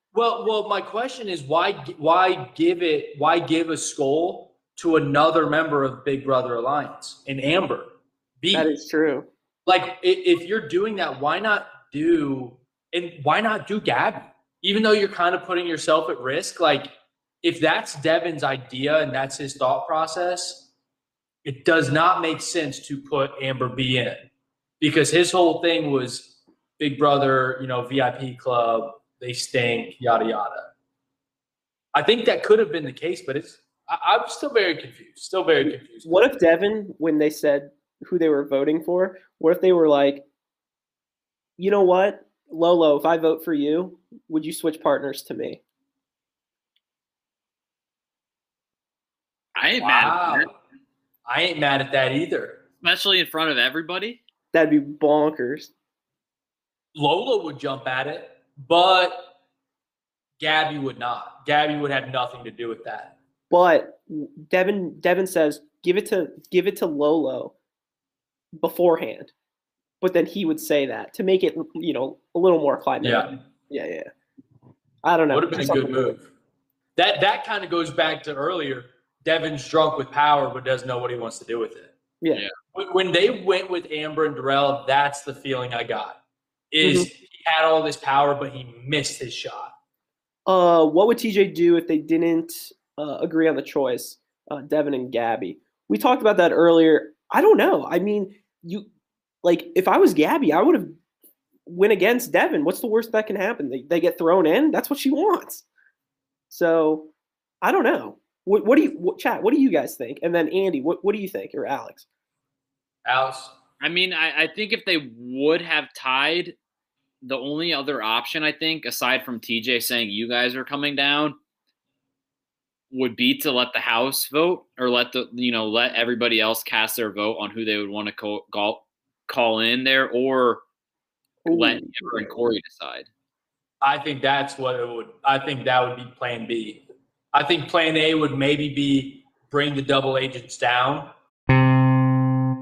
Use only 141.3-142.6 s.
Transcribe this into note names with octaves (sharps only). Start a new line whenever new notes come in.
C3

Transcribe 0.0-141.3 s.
Well, well, my question is why, why give it, why give a skull to another member of Big Brother Alliance, an Amber? B. That is true. like if you're doing that why not do and why not do gabby even though you're kind of putting yourself at risk like if that's devin's idea and that's his thought process it does not make sense to put amber b in because his whole thing was big brother you know vip club they stink yada yada i think that could have been the case but it's I, i'm still very confused still very confused What if Devin, when they said who they were voting for, what if they were like, you know what, Lolo, if I vote for you, would you switch partners to me? I ain't mad, at that, i ain't mad at that either especially in front of everybody. That'd be bonkers. Lola would jump at it, but Gabby would not. Gabby would have nothing to do with that. But Devin, Devin says, give it to give it to Lolo beforehand. But then he would say that to make it, you know, a little more climate. yeah, yeah. yeah. I don't know. would have been a good move. That that kind of goes back to earlier. Devin's drunk with power, but doesn't know what he wants to do with it. Yeah. Yeah. When- When they went with Amber and Darrell, that's the feeling I got. Is he had all this power, but he missed his shot. Uh, what would TJ do if they didn't uh, agree on the choice? Uh, Devin and Gabby. We talked about that earlier. I don't know. I mean, you like if I was Gabby, I would have went against Devin. What's the worst that can happen? They, they get thrown in. That's what she wants. So I don't know. What, what do you what, chat? What do you guys think? And then Andy, what, what do you think? Or Alex? Alex, I mean, I, I think if they would have tied, the only other option I think, aside from TJ saying you guys are coming down, would be to let the House vote or let the you know let everybody else cast their vote on who they would want to call call, call in there, or let Ooh. Amber and Corey decide. I think that's what it would. I think that would be Plan B. I think Plan A would maybe be bring the double agents down.